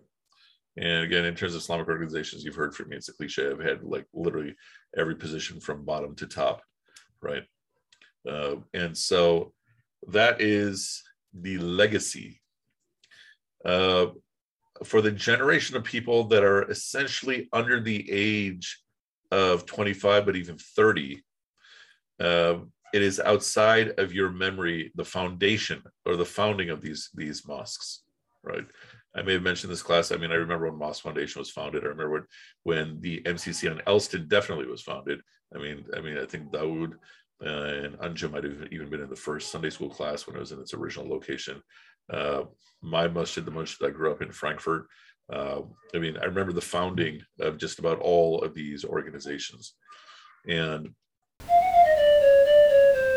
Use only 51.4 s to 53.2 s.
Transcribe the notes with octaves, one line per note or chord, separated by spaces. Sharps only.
F5
F#5
F5
D#5
D5
C#5
D5
C#5
C5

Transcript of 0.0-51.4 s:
And again, in terms of Islamic organizations, you've heard from me, it's a cliche. I've had like literally every position from bottom to top, right? Uh, and so that is the legacy. Uh, for the generation of people that are essentially under the age of 25, but even 30, uh, it is outside of your memory the foundation or the founding of these these mosques, right? I may have mentioned this class. I mean, I remember when Mosque Foundation was founded. I remember when, when the MCC on Elston definitely was founded. I mean, I mean, I think Dawood uh, and Anja might have even been in the first Sunday school class when it was in its original location. Uh, my masjid, the masjid I grew up in Frankfurt. Uh, I mean, I remember the founding of just about all of these organizations, and